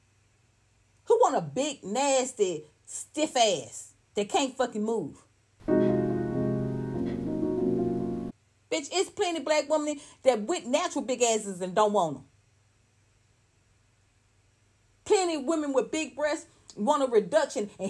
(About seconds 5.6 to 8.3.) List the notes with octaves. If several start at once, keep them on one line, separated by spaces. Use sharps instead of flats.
C3 F3 G#3 D#4 F#4
F4
F4
C3 F3 G#3
C3 F#3 A#3 C#4 F4
F4
D#4 F#4
D#4 F#4
C3 F#3 A#3 C#4 F4
F4
F4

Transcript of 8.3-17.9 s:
Bitch, it's plenty black women that with natural big asses and don't want them. Plenty women with big breasts want a reduction, and